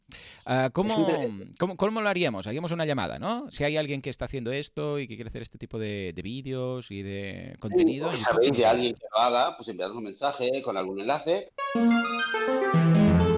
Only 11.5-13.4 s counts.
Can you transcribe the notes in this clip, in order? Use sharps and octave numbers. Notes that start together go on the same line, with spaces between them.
C#5
A#3
F5
D#6
G6
A4
C4
G4
E3
G#3
F2
A4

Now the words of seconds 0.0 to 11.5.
Ah, ¿cómo, ¿cómo, lo haríamos? Haríamos una llamada, ¿no? Si hay alguien que está haciendo esto y que quiere hacer este tipo de, vídeos y de contenido. si sabéis de alguien que lo haga, pues enviadnos un mensaje con algún enlace que